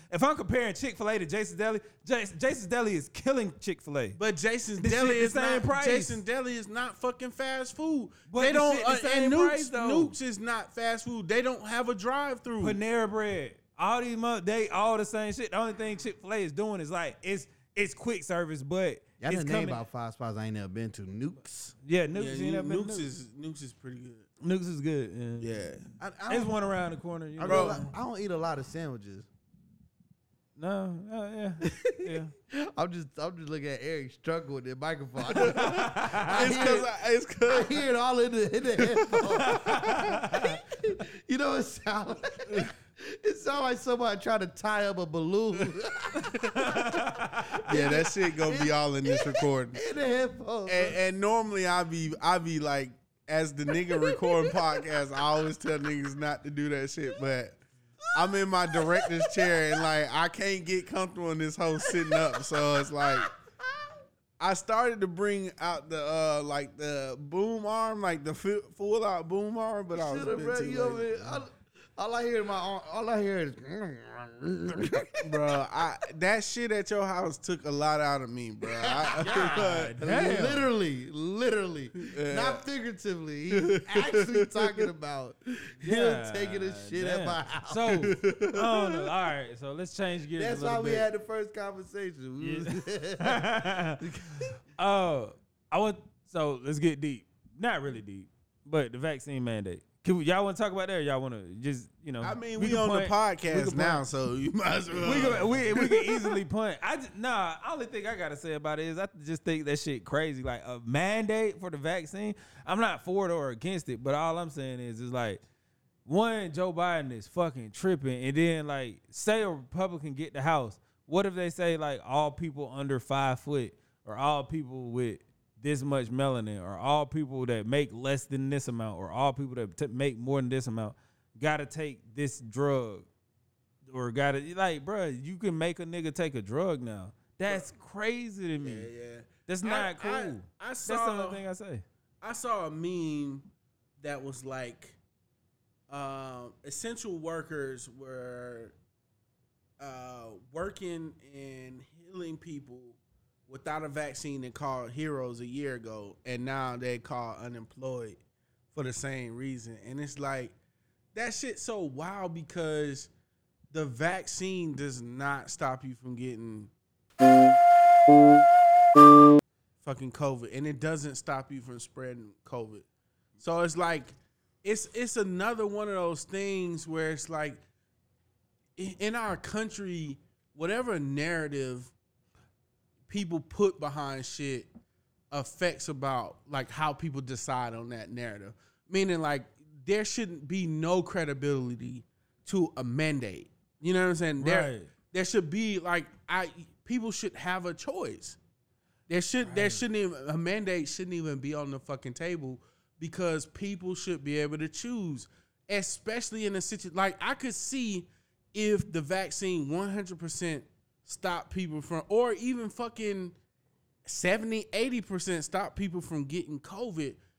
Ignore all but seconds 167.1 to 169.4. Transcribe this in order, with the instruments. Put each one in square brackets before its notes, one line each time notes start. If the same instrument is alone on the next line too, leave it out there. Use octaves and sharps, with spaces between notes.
[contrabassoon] C3 [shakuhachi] F5
[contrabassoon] D3
[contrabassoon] D3 [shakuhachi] D6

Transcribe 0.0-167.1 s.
If I'm comparing Chick Fil A to Jason's Deli, Jas- Jason's Deli is killing Chick Fil A. but Jason's This Deli shit the is same not. price. Jason's Deli is not fucking fast food. But they the don't. shit the uh, same and Newk's, price, though. Newk's is not fast food. They don't have a drive through. Panera Bread, all these mo- they all the same shit. The only thing Chick Fil A is doing is like it's it's quick service, but Y'all it's done name about five spots I ain't never been to. Newk's. yeah, Yeah, Newk's, you never been to Newk's Newk's. is Newk's is pretty good. Newk's is good. Yeah, Yeah. I, I there's one around the corner. You I, know? don't, I don't eat a lot of sandwiches. No, uh, yeah, yeah. I'm just I'm just looking at Eric struggle with the microphone. It's because it's I because hear it all in the in the headphones. you know, it sounds it sounds like somebody trying to tie up a balloon yeah, that shit gonna be all in this recording. in the headphones. And, and normally I be I be like as the nigga recording podcast, I always tell niggas not to do that shit, but I'm in my director's chair and like I can't get comfortable in this whole sitting up, so it's like I started to bring out the uh like the boom arm, like the fu- full out boom arm, but I was a bit too you late. I- all I hear in my all I hear is bro. I that shit at your house took a lot out of me, bro. I, Damn. literally, literally, not figuratively. He's actually talking about him taking a shit at my house. So, oh no. all right. So let's change gears. That's why we bit. had the first conversation. Was- Oh, I want. So let's get deep. Not really deep, but the vaccine mandate. Can we, y'all want to talk about that? Or y'all want to just you know? I mean, we, can on punt- the podcast now, so you might as well. We can, we, we can easily punt. I just, nah. Only thing I gotta say about it is I just think that shit crazy. Like a mandate for the vaccine. I'm not for it or against it, but all I'm saying is is like one, Joe Biden is fucking tripping, and then like say a Republican get the House. What if they say like all people under five foot or all people with this much melanin or all people that make less than this amount or all people that t- make more than this amount got to take this drug or got to like, bruh, you can make a nigga take a drug now. That's crazy to me. Yeah, yeah. That's I- not cool. I- I That's the saw- only thing I say. I saw a meme that was like, um, essential workers were uh, working and healing people without a vaccine and called heroes a year ago, and now they call unemployed for the same reason. And it's like that shit so wild because the vaccine does not stop you from getting